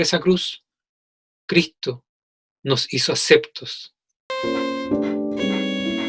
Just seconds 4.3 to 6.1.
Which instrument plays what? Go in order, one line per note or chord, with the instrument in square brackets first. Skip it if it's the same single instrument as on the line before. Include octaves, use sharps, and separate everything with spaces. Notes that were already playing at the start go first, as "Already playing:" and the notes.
Already playing: [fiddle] C5
[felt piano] A#3 C#4 F4 A#4 C#5
A3 D4 G4 B4 D5
[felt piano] G3 C4 D#4 G#4 B4 [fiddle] C#5
[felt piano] A#3 C#4 E4